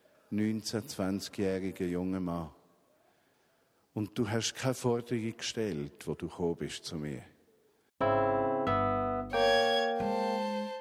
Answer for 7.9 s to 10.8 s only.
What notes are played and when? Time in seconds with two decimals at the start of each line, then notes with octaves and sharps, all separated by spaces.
8.01 G#1 C#3 C4 E4
8.67 G1 B3 E5
9.33 A#3 C#5 G5 G#6
10.00 G#3 C5 A5